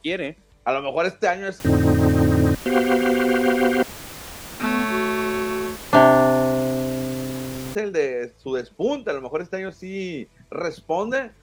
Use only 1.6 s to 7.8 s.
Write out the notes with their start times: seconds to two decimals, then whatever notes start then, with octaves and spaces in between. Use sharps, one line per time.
1.65 F2 A2 D3 C4 D#4
2.66 B3 F#4 G4 C5 F5
4.60 A3 B3 C#5
4.90 F#4
5.93 C3 D4